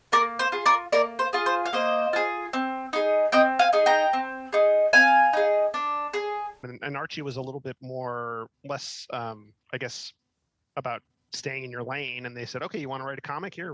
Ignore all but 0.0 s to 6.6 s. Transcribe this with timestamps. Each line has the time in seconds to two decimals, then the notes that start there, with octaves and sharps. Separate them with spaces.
0.12 A#3 A#4 D5
0.39 C5
0.52 F4 G#4
0.66 A#4 D5
0.92 A#3 A#4 D5
1.19 C5
1.33 F4 G#4
1.46 C5
1.66 F5
1.73 A#3 C5 D#5
2.13 F4 G#4
2.53 C4
2.93 D#4 G#4
3.32 C4 D#5 G5
3.59 F5 G#5
3.73 D#4 G#4
3.86 G5 A#5
4.13 C4
4.53 D#4 G#4
4.93 C4 F5 G#5
5.33 D#4 G#4
5.74 D4
6.13 G#4